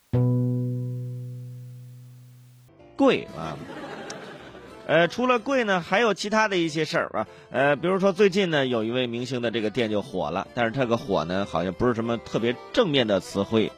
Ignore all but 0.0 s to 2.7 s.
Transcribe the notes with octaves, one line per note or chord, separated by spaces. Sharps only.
B2 B4